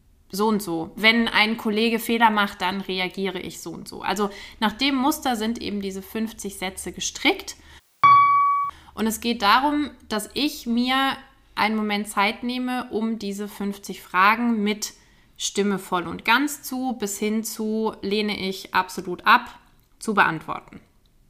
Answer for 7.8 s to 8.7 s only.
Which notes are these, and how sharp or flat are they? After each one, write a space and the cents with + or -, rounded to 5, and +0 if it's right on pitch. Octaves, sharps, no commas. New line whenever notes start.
C#6 +40